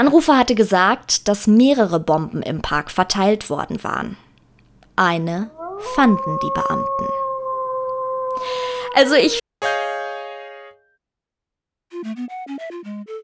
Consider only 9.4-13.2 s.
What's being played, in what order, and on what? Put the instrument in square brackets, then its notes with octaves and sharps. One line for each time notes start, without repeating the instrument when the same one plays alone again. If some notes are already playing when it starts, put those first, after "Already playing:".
[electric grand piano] G#4 C#5 D#5 F5 G6
[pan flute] F4
A3
B3
F#5
C#4
E5
F4
G#3
A4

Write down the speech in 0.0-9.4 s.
Anrufer hatte gesagt, dass mehrere Bomben im Park verteilt worden waren. Eine fanden die Beamten. Also ich